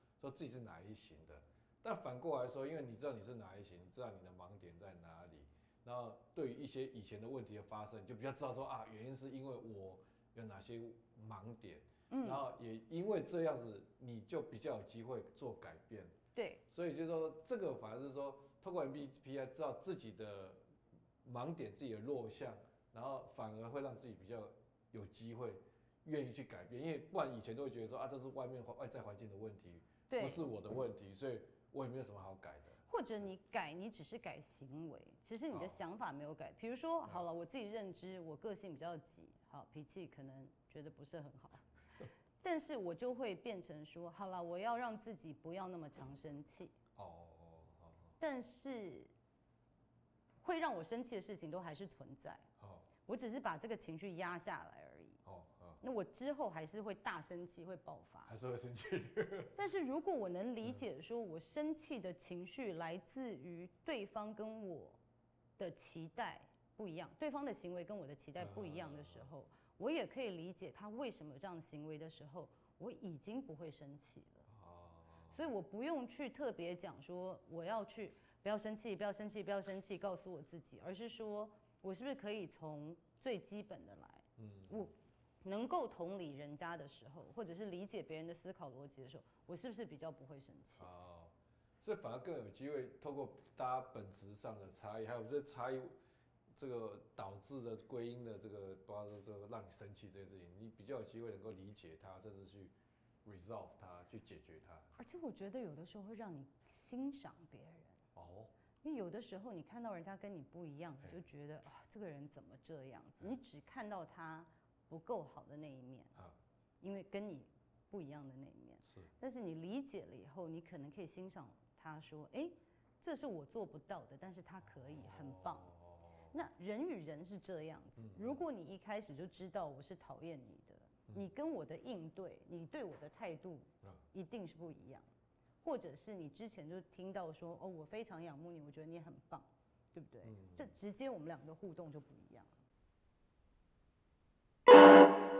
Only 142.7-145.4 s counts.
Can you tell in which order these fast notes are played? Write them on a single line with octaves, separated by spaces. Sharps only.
B4 G#4 D4 F#3 G3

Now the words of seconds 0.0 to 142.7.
说自己是哪一型的，但反过来说，因为你知道你是哪一型，你知道你的盲点在哪里，然后对于一些以前的问题的发生，你就比较知道说啊，原因是因为我有哪些盲点，嗯，然后也因为这样子，你就比较有机会做改变。对，所以就是说这个反而是说，透过 MBTI 知道自己的 盲点、自己的弱项。然后反而会让自己比较有机会愿意去改变，因为不然以前都会觉得说啊，这是外面外在环境的问题，不是我的问题，所以我也没有什么好改的。或者你改，你只是改行为，其实你的想法没有改。比如说，好了，我自己认知，我个性比较急，好，脾气可能觉得不是很好，但是我就会变成说，好了，我要让自己不要那么常生气。哦。但是会让我生气的事情都还是存在。我只是把这个情绪压下来而已。哦，那我之后还是会大生气，会爆发。还是会生气。但是如果我能理解，说我生气的情绪来自于对方跟我的期待不一样，对方的行为跟我的期待不一样的时候，我也可以理解他为什么有这样的行为的时候，我已经不会生气了。哦。所以我不用去特别讲说我要去不要生气，不要生气，不要生气，告诉我自己，而是说。我是不是可以从最基本的来？嗯，我能够同理人家的时候，或者是理解别人的思考逻辑的时候，我是不是比较不会生气？哦，所以反而更有机会透过大家本质上的差异，还有这差异，这个导致的归因的这个，包括这个让你生气这些事情，你比较有机会能够理解它，甚至去 resolve 它，去解决它。而且我觉得有的时候会让你欣赏别人。哦。因为有的时候你看到人家跟你不一样，你就觉得啊，这个人怎么这样子？你只看到他不够好的那一面，因为跟你不一样的那一面。是。但是你理解了以后，你可能可以欣赏他说，哎，这是我做不到的，但是他可以，很棒。那人与人是这样子，如果你一开始就知道我是讨厌你的，你跟我的应对，你对我的态度，一定是不一样。或者是你之前就听到说哦，我非常仰慕你，我觉得你很棒，对不对？嗯、这直接我们两个的互动就不一样。